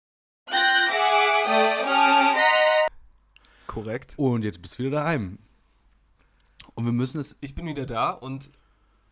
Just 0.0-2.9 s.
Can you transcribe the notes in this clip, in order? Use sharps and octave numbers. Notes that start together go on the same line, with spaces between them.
F4 G5 F#6 G6 A#6
G#4 E5 F#5 D6
A3 D5 G5 D#6
C#4 G4 A5 D#6 F6 D7
D#5 F#5 A#5 C6 A#6 B6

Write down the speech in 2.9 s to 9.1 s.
Korrekt. Und jetzt bist du wieder daheim. Und wir müssen es. Ich bin wieder da und.